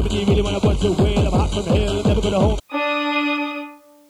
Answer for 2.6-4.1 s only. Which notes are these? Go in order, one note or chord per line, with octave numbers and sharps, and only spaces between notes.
D4 D#6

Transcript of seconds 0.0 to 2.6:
You really wanna bunch of red? I'm hot from hell, never gonna hold